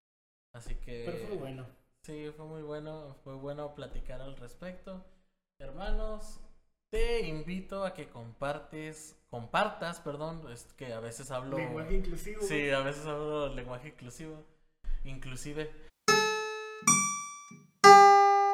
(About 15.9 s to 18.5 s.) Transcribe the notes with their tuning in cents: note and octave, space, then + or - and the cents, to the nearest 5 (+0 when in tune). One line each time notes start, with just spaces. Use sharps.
A4 -30
D6 -25
G4 +35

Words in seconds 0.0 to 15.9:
Así que... Pero fue bueno. Sí, fue muy bueno, fue bueno platicar al respecto. Hermanos, te invito a que compartes, compartas, perdón, es que a veces hablo... Lenguaje inclusivo. Sí, a veces hablo lenguaje inclusivo. Inclusive,